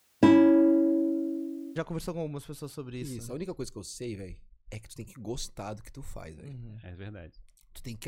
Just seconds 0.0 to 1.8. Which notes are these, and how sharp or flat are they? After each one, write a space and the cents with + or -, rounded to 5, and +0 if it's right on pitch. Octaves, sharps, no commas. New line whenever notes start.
C#4 +0 E4 -15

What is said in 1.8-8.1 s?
já conversou com algumas pessoas sobre isso. Isso, a única coisa que eu sei, velho, é que tu tem que gostar do que tu faz, velho. Uhum. É verdade. Tu tem que